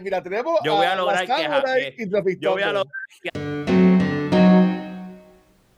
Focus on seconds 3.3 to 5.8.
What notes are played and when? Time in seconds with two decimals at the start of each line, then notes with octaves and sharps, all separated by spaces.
3.35 D3
3.67 F#3 A3 C4
4.00 D3
4.32 F#3 C4 D#4 F#4